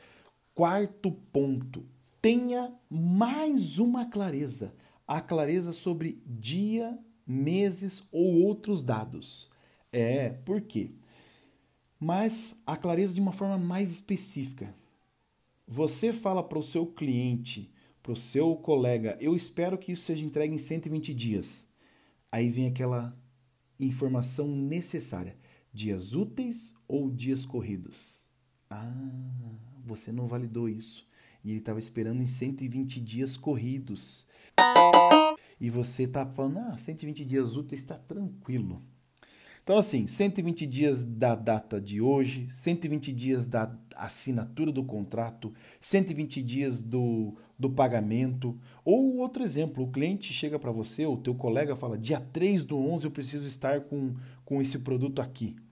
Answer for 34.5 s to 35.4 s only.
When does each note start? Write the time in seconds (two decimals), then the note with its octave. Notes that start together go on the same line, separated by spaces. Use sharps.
34.58 B3 A#5
34.76 F3 B5
34.93 F3 B5
35.11 D#4